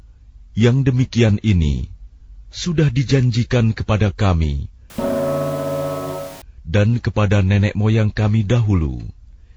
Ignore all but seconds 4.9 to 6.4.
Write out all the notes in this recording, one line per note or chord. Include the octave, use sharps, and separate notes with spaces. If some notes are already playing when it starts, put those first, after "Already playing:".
F#2 D3 F#3 A#3 C4 C#5 D#5 E5